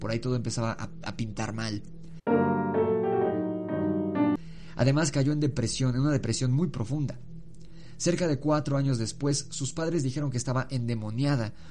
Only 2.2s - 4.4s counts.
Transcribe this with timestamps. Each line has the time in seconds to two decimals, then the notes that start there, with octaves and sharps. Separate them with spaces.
2.27 G2 D3 F#3 A#3 A#4
2.74 A#2 F#3 A3 A4
3.03 G4
3.12 F#4
3.21 A2 F#3 D#4
3.68 G2 D#3 F#3 D#4
4.15 A#2 F#3 D4